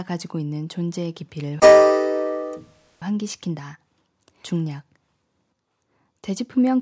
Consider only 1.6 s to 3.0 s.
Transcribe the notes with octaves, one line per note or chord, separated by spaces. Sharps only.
D#4 G4 A4 B4 D#5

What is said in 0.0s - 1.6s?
가지고 있는 존재의 깊이를